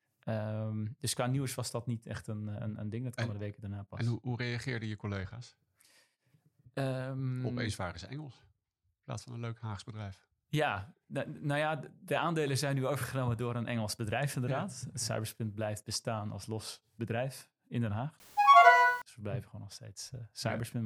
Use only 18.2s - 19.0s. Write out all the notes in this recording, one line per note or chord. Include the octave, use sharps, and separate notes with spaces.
G#5
C#6
F5
B4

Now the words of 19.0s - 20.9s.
Dus we blijven gewoon nog steeds uh, Cyberspin, ja.